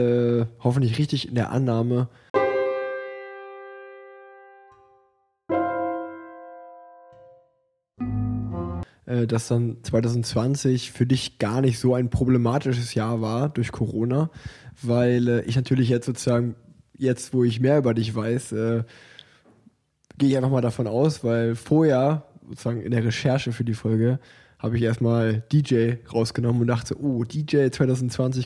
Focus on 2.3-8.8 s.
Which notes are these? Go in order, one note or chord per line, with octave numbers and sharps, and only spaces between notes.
G4 C5
E4 C5 F5
G#1 B3
F2 F3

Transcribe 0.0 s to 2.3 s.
äh, hoffentlich richtig in der Annahme,